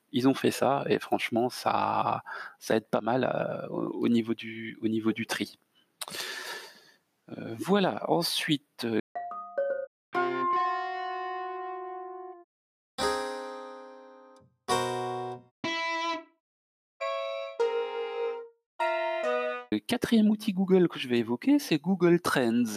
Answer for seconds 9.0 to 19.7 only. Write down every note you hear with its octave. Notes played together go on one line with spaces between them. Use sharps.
F5
D#6
C#5
C5
C4 F4 G4
F#4 F#5
C4 D4 D#4 G#4
B2 F#4 A#4 C5
E4
C#5 E5 D7
C4 G#4 A#4
F4 E5 A#5
B3 D#5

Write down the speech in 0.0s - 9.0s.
Ils ont fait ça et franchement, ça, ça aide pas mal euh, au, niveau du, au niveau du tri. voilà, ensuite,